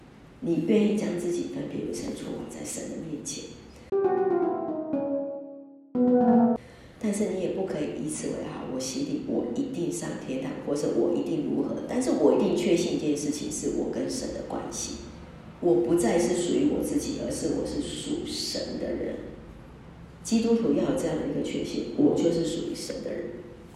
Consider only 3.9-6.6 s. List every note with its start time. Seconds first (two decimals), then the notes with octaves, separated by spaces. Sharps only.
3.92 G4
4.05 F#4
4.18 F#4
4.30 F4
4.42 E4
4.68 D#4
4.93 C#4
5.95 B3
6.08 B3
6.21 A#3
6.28 A3
6.33 A#3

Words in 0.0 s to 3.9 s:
你愿意将自己分别为圣，出我在神的面前。